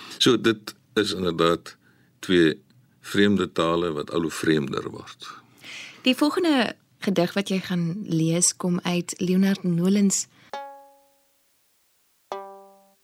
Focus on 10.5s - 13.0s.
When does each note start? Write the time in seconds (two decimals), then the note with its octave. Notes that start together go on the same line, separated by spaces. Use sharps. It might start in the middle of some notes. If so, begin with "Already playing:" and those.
10.53 C#4
12.32 G3